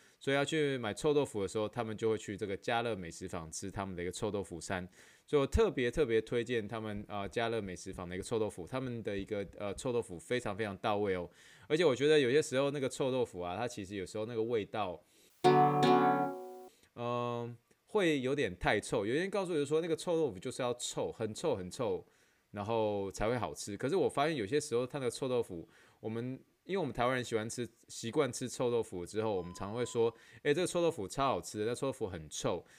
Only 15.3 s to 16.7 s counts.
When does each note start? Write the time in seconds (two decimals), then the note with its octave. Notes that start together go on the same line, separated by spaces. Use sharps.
15.44 D3 F#3 B3
15.83 D3 F#3 B3 C#4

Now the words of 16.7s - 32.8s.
嗯、会有点太臭。有些人告诉我说，那个臭豆腐就是要臭，很臭很臭，然后才会好吃。可是我发现有些时候它那个臭豆腐。我们因为我们台湾人喜欢吃，习惯吃臭豆腐之后，我们常会说，诶，这个臭豆腐超好吃的，那臭豆腐很臭。